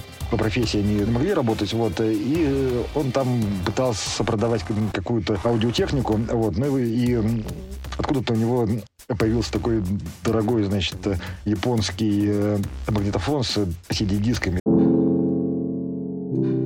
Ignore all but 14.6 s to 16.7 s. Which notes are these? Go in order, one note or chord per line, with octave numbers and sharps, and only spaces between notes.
F#2 C#3 E3 A3 C4
C3 E3 G3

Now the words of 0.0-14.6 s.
по профессии они не могли работать, вот, и он там пытался продавать какую-то аудиотехнику, вот, ну и откуда-то у него появился такой дорогой, значит, японский э, магнитофон с CD-дисками.